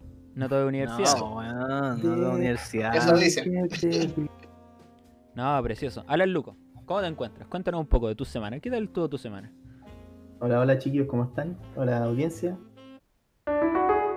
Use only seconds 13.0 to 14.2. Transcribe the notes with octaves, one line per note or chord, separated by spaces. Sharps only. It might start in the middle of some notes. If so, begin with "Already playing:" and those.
D4
E4
F#4
G#4